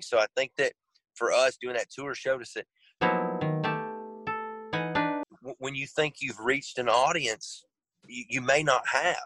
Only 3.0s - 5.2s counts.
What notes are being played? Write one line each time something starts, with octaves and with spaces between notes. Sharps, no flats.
F3 F#3 A#3 B3 D#4 E4
D#3
A3 G4 A5
A4
E3 D#4 F#5 G#5
D4 D#4 B4